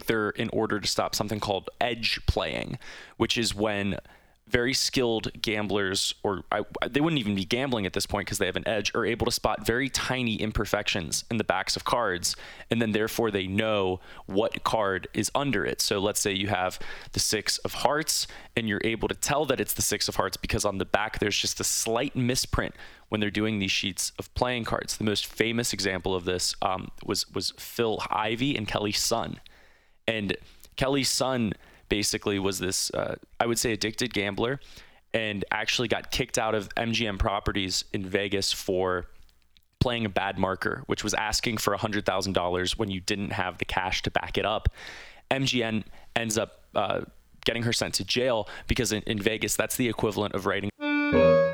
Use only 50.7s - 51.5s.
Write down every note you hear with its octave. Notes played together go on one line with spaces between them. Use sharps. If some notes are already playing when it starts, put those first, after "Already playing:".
D4
E2 A#4 C#5 D#6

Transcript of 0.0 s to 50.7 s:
they're in order to stop something called edge playing, which is when very skilled gamblers, or I, they wouldn't even be gambling at this point because they have an edge, are able to spot very tiny imperfections in the backs of cards, and then therefore they know what card is under it. So let's say you have the six of hearts, and you're able to tell that it's the six of hearts because on the back there's just a slight misprint when they're doing these sheets of playing cards. The most famous example of this um, was was Phil Ivey and Kelly Sun, and Kelly Sun basically was this, uh, I would say, addicted gambler and actually got kicked out of MGM properties in Vegas for playing a bad marker, which was asking for $100,000 when you didn't have the cash to back it up. MGM ends up uh, getting her sent to jail because in, in Vegas, that's the equivalent of writing